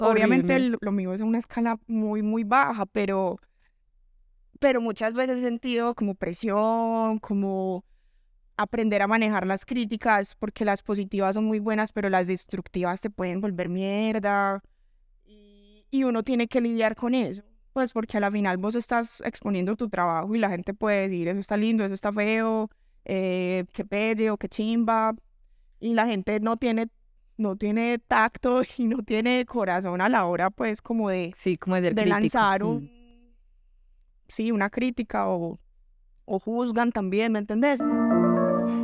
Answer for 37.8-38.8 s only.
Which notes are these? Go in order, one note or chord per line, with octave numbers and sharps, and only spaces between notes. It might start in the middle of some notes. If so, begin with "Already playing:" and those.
Already playing: A#3 D4 E5
A#3
F3 E5
D5
A#3 C#5
D5
A#3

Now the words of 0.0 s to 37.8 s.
Obviamente lo, lo mío es a una escala muy, muy baja, pero, pero muchas veces he sentido como presión, como aprender a manejar las críticas, porque las positivas son muy buenas, pero las destructivas te pueden volver mierda. Y, y uno tiene que lidiar con eso. Pues porque a la final vos estás exponiendo tu trabajo y la gente puede decir, eso está lindo, eso está feo, eh, qué pelle o qué chimba. Y la gente no tiene, no tiene tacto y no tiene corazón a la hora, pues, como de, Sí, como de crítico. lanzar Mm. un, sí, una crítica o, o juzgan también, ¿me entendés?